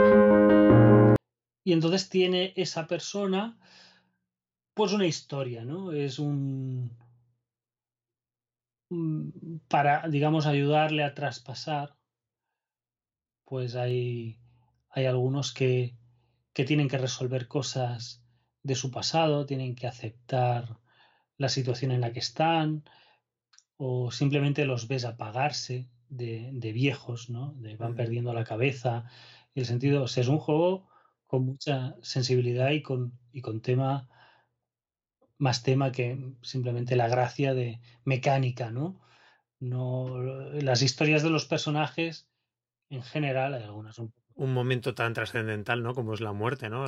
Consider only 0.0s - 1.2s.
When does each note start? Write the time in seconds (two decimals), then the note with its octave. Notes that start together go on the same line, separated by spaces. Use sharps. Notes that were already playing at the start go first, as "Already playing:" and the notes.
Already playing: G#3 C5
0.11 G#3
0.31 D#4
0.49 D#4
0.70 A#2
0.88 G#3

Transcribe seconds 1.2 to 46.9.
Y entonces tiene esa persona, pues una historia, ¿no? Es un, para, digamos, ayudarle a traspasar, pues hay, hay algunos que, que tienen que resolver cosas de su pasado, tienen que aceptar la situación en la que están, o simplemente los ves apagarse de, de viejos, ¿no? De van perdiendo la cabeza. Y el sentido, o sea, es un juego con mucha sensibilidad y con, y con tema más tema que simplemente la gracia de mecánica, ¿no? No las historias de los personajes en general hay algunas un, un momento tan trascendental, ¿no? Como es la muerte, ¿no?